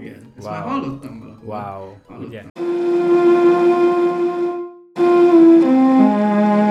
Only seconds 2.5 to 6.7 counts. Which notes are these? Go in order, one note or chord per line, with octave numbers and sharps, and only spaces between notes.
F4
F4
E4
C4
G#3